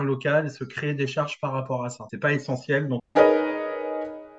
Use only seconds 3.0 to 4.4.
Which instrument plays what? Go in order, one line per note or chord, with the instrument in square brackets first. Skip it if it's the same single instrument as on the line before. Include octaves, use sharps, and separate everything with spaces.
[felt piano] D#4 G#4 A#4 B4 C#5 D#5